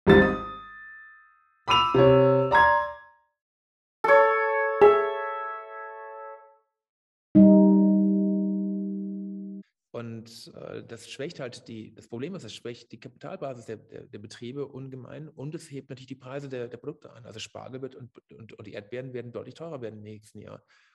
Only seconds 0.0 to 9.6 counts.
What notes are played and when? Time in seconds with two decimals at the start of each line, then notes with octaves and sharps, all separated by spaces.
0.07 G#1 G#2 G3 C4 A6
0.22 D#6
1.68 B5 D6 E6 D#7 F7
1.94 C3 C#5
2.51 D5 A#5 C6 G#6
4.04 A4 C#5
4.82 G#4 E5
7.35 G3 D#4